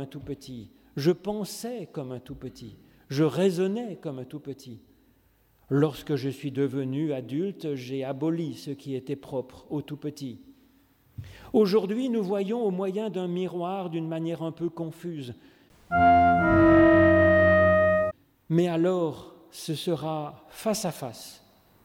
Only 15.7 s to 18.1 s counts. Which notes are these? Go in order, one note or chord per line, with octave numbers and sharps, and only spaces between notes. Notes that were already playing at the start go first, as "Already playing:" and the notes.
F2 F5
F#1 E4 D#5
F#2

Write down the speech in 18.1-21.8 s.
mais alors ce sera face à face.